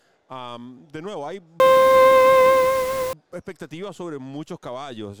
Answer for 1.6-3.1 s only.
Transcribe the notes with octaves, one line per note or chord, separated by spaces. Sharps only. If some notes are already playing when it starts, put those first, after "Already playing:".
Already playing: C5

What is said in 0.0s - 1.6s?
De nuevo, hay